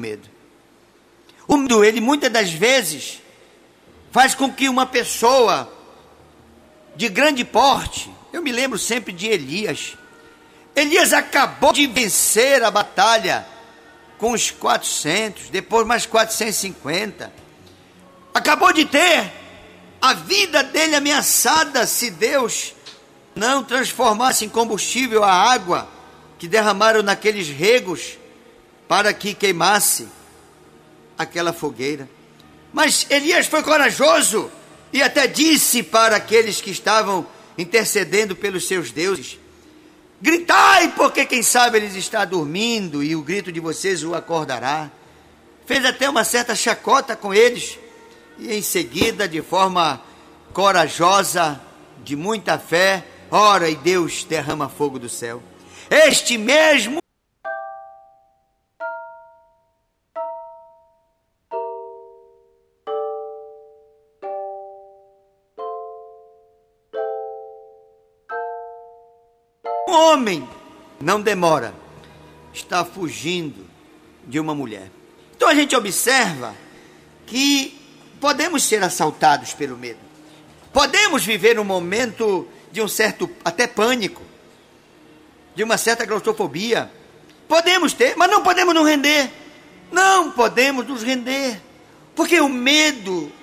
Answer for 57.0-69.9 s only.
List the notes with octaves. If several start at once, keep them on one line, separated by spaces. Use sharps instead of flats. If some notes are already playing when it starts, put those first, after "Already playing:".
E5 G5 D6 G6
E5 A#5 F6
E5 A#5 E6
G4 A#4 E5 A#5
A4 D5 G5 D6
G4 D5 G5
A4 C5 F5 C6
A4 C5 E5 G5
A#4 F5 A5 E6 G6
A#4 D5 F5 A5 E6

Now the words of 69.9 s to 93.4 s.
homem não demora, está fugindo de uma mulher. Então a gente observa que podemos ser assaltados pelo medo. Podemos viver um momento de um certo até pânico, de uma certa claustrofobia. Podemos ter, mas não podemos nos render. Não podemos nos render. Porque o medo,